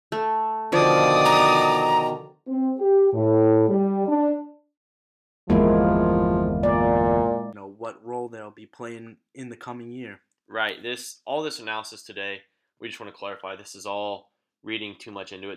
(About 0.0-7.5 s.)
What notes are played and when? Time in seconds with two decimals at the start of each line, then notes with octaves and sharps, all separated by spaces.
0.12 A3
0.72 B2 D3 D#3 F3 D5 D#6
1.25 A#5
2.46 C4
2.77 G4
3.12 A2
3.68 G3
4.07 D4
5.50 G1 E2 F3 G#3 A#3 E4
6.63 A#2 D5